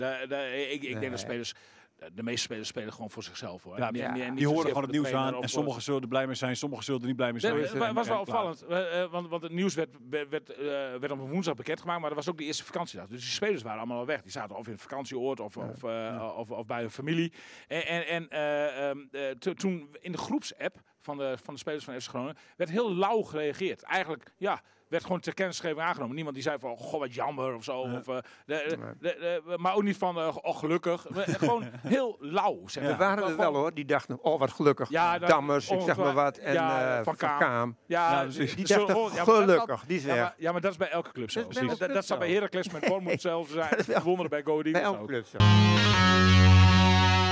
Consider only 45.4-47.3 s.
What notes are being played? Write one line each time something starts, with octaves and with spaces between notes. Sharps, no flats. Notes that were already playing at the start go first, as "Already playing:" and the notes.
Already playing: G#2 F3
A#3
G#3
F#2 F#3
F#2